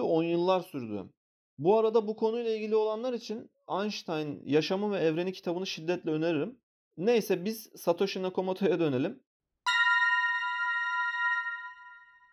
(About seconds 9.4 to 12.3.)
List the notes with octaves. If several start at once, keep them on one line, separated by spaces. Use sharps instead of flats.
B5 F6 A#6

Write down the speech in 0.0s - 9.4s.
10 yıllar sürdü. Bu arada bu konuyla ilgili olanlar için Einstein Yaşamı ve Evreni kitabını şiddetle öneririm. Neyse biz Satoshi Nakamoto'ya dönelim.